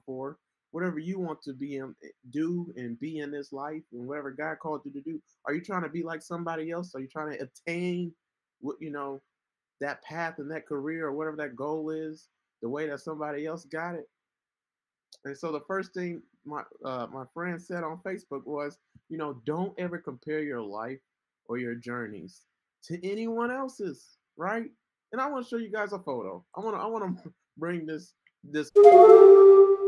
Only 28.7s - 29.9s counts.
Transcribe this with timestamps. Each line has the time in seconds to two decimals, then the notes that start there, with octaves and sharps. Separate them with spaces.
28.76 G#4
28.84 F5
28.93 F#4
29.01 A4
29.10 G4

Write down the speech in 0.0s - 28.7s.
for, whatever you want to be in, eh, do and be in this life, and whatever God called you to do, are you trying to be like somebody else? Are you trying to attain what you know that path and that career or whatever that goal is the way that somebody else got it? And so the first thing my uh, my friend said on Facebook was, you know, don't ever compare your life or your journeys to anyone else's, right? And I want to show you guys a photo. I want to I want to bring this this